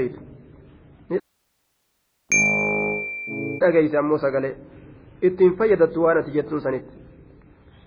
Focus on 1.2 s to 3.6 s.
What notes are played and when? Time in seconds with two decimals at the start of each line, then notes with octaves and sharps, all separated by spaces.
2.32 G#1 G#3 D7
3.28 A2 C#3